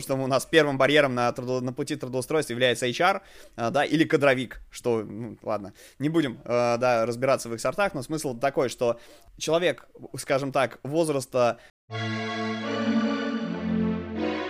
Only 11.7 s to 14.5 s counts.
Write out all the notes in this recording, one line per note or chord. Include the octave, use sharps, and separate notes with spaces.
A2 A3 F5 C#6 G#6 B6
A3 A#3 C#4 D5 D6 F#6
F2 A3
D#4 F4 F#4 B4 C#5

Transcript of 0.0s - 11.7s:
что у нас первым барьером на, трудо- на пути трудоустройства является HR, э, да, или кадровик, что, ну, ладно, не будем, да, разбираться в их сортах, но смысл такой, что человек, скажем так, возраста